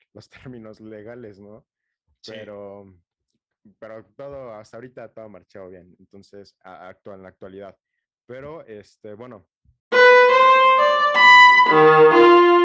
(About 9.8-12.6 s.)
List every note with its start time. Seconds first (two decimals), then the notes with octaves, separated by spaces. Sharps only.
9.92 B4
10.32 C5
10.78 D5
11.15 B5
11.70 D#3
12.14 F4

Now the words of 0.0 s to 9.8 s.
los términos legales, ¿no? Pero, pero todo, hasta ahorita todo ha marchado bien, entonces, actual, en la actualidad. Pero, este, bueno,